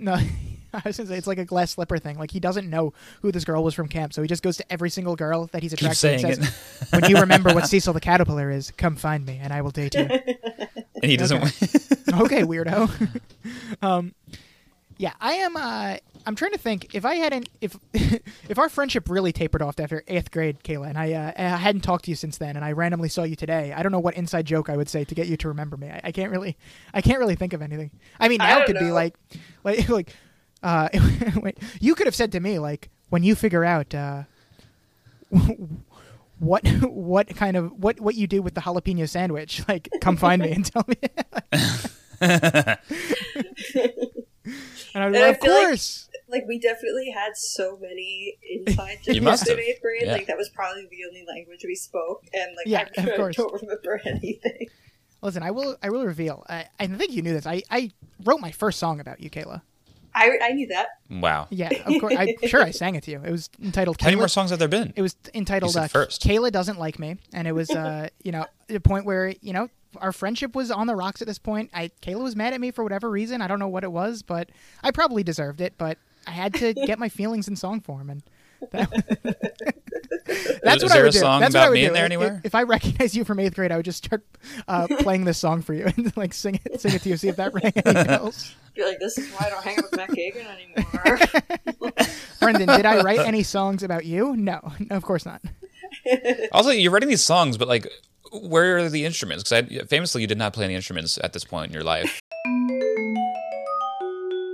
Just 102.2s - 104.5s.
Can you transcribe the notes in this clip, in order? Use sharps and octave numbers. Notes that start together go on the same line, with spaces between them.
E5
B3
C5
A4
A3
F#5
E5
C#5
D#6
G5
F#4
F#4